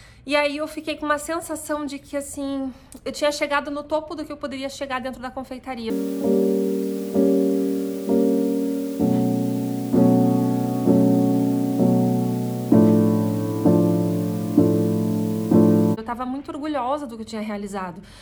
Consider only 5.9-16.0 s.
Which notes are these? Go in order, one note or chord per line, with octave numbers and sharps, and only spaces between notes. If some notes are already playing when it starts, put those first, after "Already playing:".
Already playing: G3 A#3 C#4
G3 A#3 C#4
G3 A#3 C#4
G3 A#3 C#4
B2 F#3 A3 C#4
B2 F#3 A3 C#4
B2 F#3 A3 C#4
B2 F#3 A3 C#4
A2 F3 A3 D4
A2 F3 A3 D4
A2 F3 A3 D4
A2 F3 A3 D4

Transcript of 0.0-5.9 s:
e aí eu fiquei com uma sensação de que assim, eu tinha chegado no topo do que eu poderia chegar dentro da confeitaria.